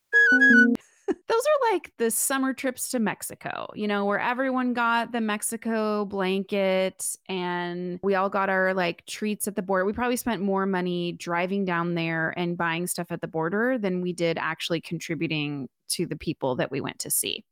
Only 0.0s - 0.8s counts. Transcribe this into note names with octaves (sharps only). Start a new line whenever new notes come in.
A#4 G#6
C4 F#6
G#6
A#3 F#6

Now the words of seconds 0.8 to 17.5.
Those are like the summer trips to Mexico, you know, where everyone got the Mexico blanket and we all got our like treats at the border. We probably spent more money driving down there and buying stuff at the border than we did actually contributing to the people that we went to see.